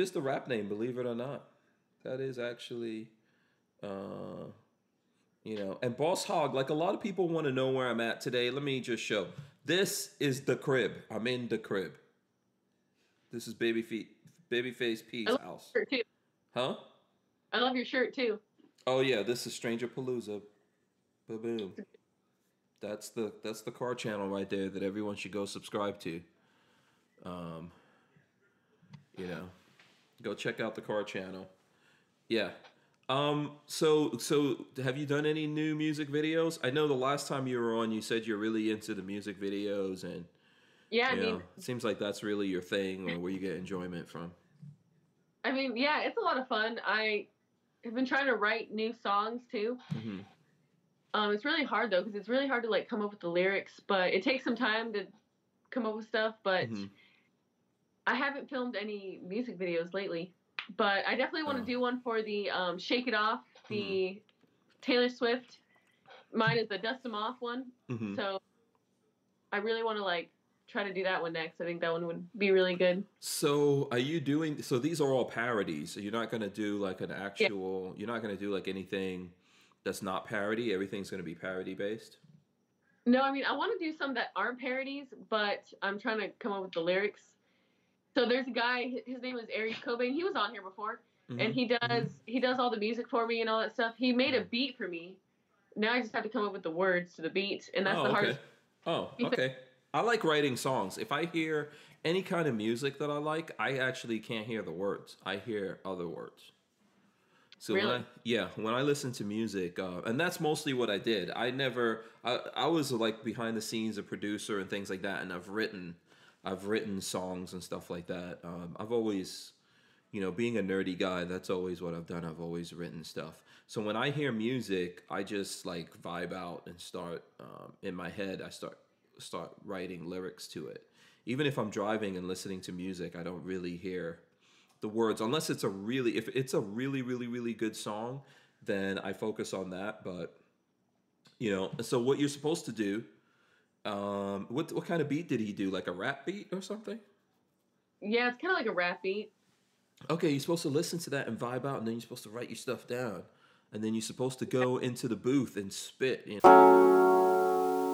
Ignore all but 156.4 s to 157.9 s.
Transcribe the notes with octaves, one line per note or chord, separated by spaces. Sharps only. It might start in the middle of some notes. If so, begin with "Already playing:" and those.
F#3 A3 C#4